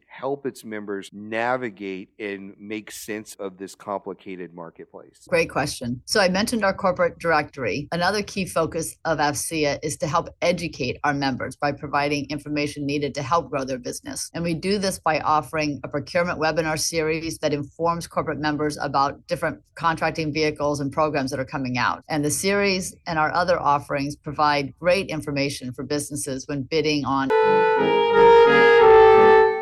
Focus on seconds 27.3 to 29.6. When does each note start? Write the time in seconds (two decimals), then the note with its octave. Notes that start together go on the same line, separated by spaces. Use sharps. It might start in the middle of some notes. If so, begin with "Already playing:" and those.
Already playing: A4 B4
27.42 G2 D3 F3
27.76 G#2 E3 G#3 C4 G#4 A#4
28.10 G2 D3 F3 G#4 A#4
28.44 D3 G3 A#3 C#4 G#4 A#4
28.79 B2 F#3 B3 G4 A4
29.13 A#2 G3 B3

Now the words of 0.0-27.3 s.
help its members navigate and make sense of this complicated marketplace? Great question. So I mentioned our corporate directory. Another key focus of AFCEA is to help educate our members by providing information needed to help grow their business. And we do this by offering a procurement webinar series that informs corporate members about different contracting vehicles and programs that are coming out. And the series and our other offerings provide great information for businesses when bidding on